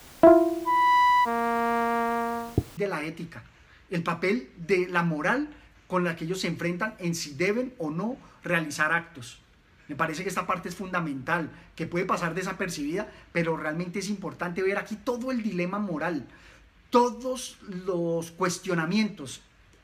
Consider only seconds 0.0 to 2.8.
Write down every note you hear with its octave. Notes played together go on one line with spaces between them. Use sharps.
E4 F4
B5
A#3